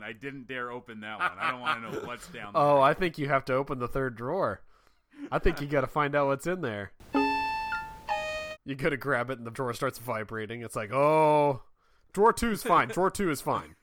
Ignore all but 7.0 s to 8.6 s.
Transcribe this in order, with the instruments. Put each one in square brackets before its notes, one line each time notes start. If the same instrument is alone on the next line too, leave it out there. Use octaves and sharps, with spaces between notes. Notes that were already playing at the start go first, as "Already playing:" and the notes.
[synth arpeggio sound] C#4 G#4 [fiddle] A5
[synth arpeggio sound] F6 A6
[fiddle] D#5 [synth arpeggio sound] G#5 A5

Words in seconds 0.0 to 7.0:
I didn't dare open that one. I don't want to know what's down oh, there. Oh, I think you have to open the third drawer. I think you got to find out what's in there.